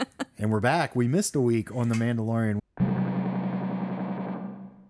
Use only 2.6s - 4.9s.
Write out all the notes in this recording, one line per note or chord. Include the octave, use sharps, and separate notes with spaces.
C3 F#3 G3 A3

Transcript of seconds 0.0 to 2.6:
and we're back. We missed a week on The Mandalorian.